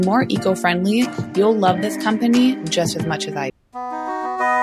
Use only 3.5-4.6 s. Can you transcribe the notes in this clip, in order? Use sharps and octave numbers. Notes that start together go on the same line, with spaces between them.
B3
D#4
F#4
B3
B3 B4 D#5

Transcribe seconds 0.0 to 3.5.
more eco friendly, you'll love this company just as much as I